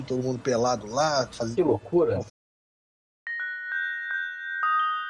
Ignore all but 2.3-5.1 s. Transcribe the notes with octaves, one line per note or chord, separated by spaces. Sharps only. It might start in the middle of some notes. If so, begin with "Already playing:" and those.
A#6
F#6
G6
G6
D#6
G7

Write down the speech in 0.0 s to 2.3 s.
todo mundo pelado lá, Que fazendo loucura.